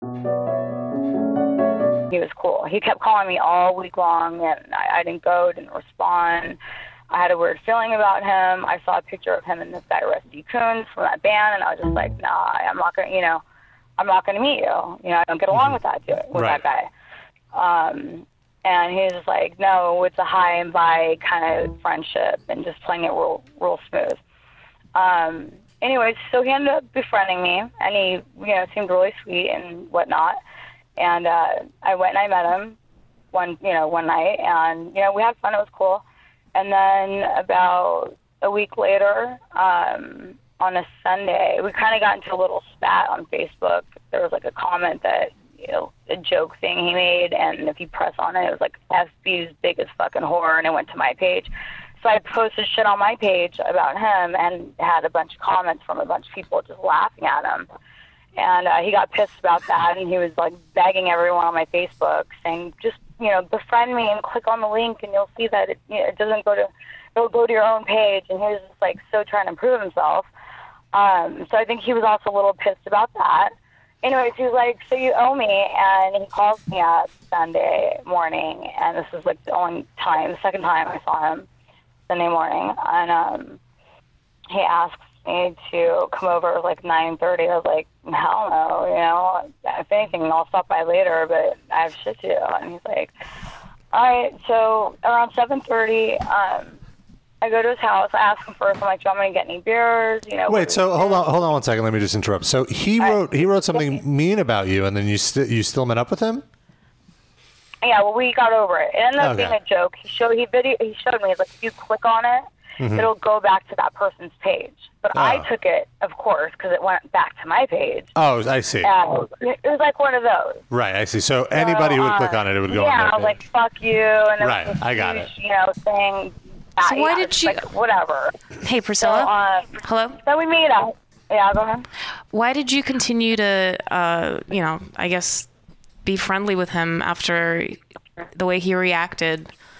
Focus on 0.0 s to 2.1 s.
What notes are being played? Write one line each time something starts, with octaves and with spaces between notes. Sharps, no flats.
B2
F#3 B3 D5
B2 C#5 E5
F#3 B3
C#3
F#3 A3 C#4
C#3 D5 F#5
F#3 A3 C#4 C#5 E5
B2 D5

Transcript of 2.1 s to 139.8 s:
He was cool. He kept calling me all week long, and I, I didn't go, didn't respond. I had a weird feeling about him. I saw a picture of him and this guy Rusty Coones from that band, and I was just like, nah, I'm not gonna, you know, I'm not gonna meet you. You know, I don't get along with that dude, with Right. that guy. Um, and he was just like, no, it's a hi and bye kind of friendship, and just playing it real, real smooth. Um, anyways, so he ended up befriending me, and he, you know, seemed really sweet and whatnot. And uh, I went and I met him one, you know, one night, and you know, we had fun. It was cool. And then about a week later, um, on a Sunday, we kind of got into a little spat on Facebook. There was like a comment that, you know, a joke thing he made, and if you press on it, it was like FB's biggest fucking horror, and it went to my page. So I posted shit on my page about him and had a bunch of comments from a bunch of people just laughing at him. And uh, he got pissed about that, and he was like begging everyone on my Facebook, saying, "Just you know, befriend me and click on the link, and you'll see that it, you know, it doesn't go to it'll go to your own page." And he was just like so trying to prove himself. Um, so I think he was also a little pissed about that. anyways, he was like, "So you owe me," and he calls me up Sunday morning, and this is like the only time, the second time I saw him Sunday morning, and um, he asks me to come over at like nine thirty. I was like, "Hell no," you know. If anything, I'll stop by later, but I have shit to do. And he's like, "All right." So around seven thirty, um, I go to his house. I ask him first. I'm like, "Do you want me to get any beers?" You know. Wait, so hold on, hold on one second. Let me just interrupt. So he wrote he wrote something mean about you, and then you st- you still met up with him? Yeah, well, we got over it. It ended up Okay. being a joke. He showed he video he showed me like if you click on it, Mhm. it'll go back to that person's page. But I Oh. took it, of course, because it went back to my page. Oh, I see. And it was like one of those. Right, I see. So anybody who would click on it, it would go Yeah, on I their was like, "Fuck you," and Right, was this I got huge, You know, thing. So why yeah, did it's you- Like, whatever. Hey, Priscilla. So, uh, Hello. So we meet up. Yeah, go ahead. Why did you continue to, uh, you know, I guess, be friendly with him after the way he reacted